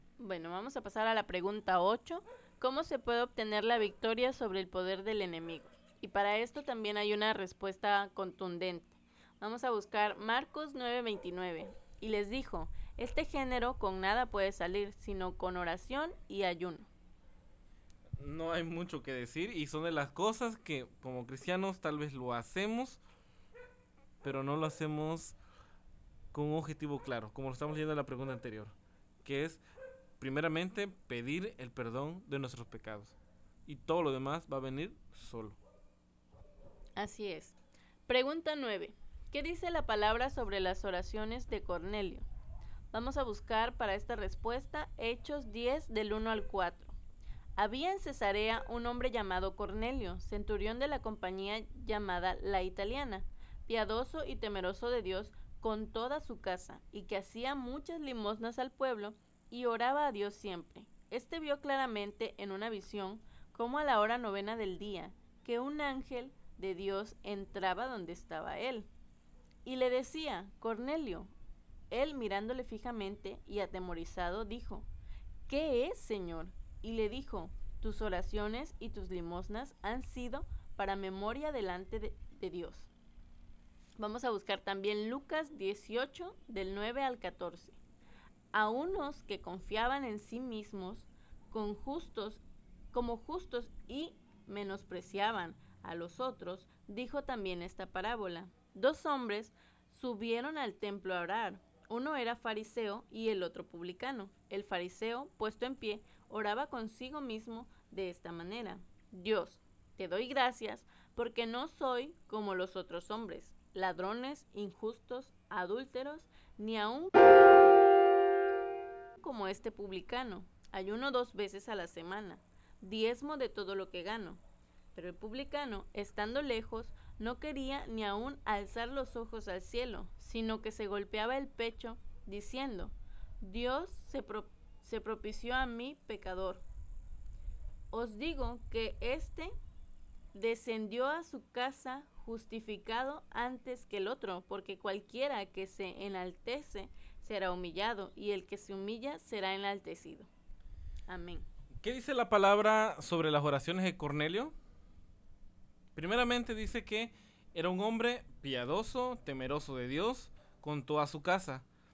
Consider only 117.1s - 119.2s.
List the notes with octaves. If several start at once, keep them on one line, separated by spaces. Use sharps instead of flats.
F4 G4 A#4 C5 F5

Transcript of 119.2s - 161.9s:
como este publicano. Ayuno dos veces a la semana, diezmo de todo lo que gano. Pero el publicano, estando lejos, no quería ni aun alzar los ojos al cielo, sino que se golpeaba el pecho, diciendo, Dios se, se propició a mí, pecador. Os digo que éste descendió a su casa justificado antes que el otro, porque cualquiera que se enaltece será humillado, y el que se humilla será enaltecido. Amén. ¿Qué dice la palabra sobre las oraciones de Cornelio? Primeramente dice que era un hombre piadoso, temeroso de Dios, con toda su casa,